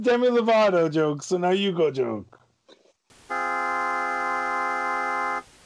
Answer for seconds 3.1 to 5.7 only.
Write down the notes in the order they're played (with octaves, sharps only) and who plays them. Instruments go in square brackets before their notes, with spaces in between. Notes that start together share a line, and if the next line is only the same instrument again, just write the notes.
[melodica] C4 F4 G#4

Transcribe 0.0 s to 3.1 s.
Demi Lovato joke, so now you go joke.